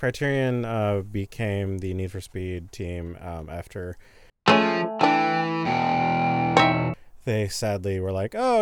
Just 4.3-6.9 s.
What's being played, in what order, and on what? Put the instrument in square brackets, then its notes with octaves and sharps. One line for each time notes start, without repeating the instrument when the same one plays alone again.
[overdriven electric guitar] F3 [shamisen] G#3 C#4 C#5 [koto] A3 G#5
[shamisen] D3 D4 [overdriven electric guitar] E3 [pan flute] G5
[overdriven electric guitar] E2 B2 [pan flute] G5
[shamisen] C4 D#4 [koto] C#5 E5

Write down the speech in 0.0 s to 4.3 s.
Criterion uh, became the Need for Speed team um, after